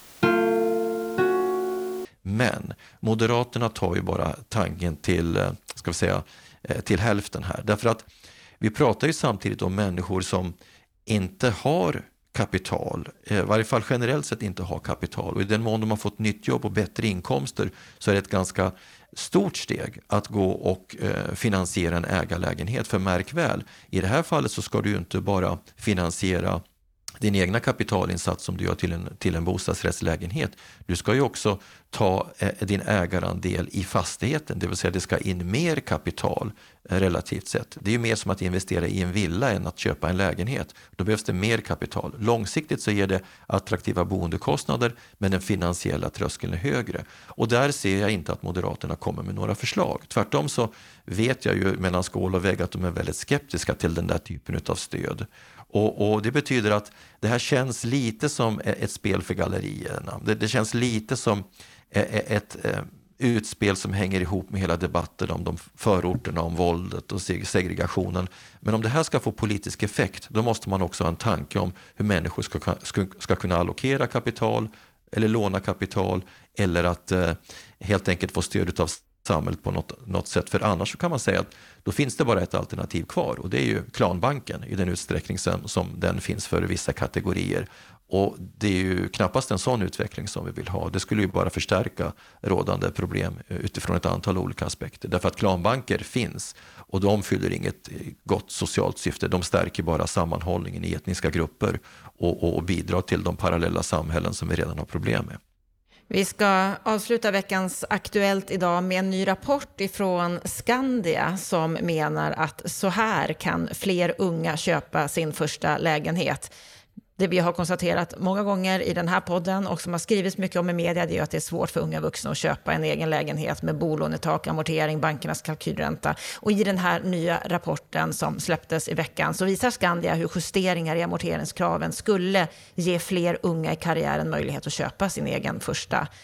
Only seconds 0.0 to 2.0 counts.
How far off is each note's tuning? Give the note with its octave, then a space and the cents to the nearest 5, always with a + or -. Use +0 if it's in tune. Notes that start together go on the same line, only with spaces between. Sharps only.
A3 +40 F4 -5
C#4 +10 F#4 +0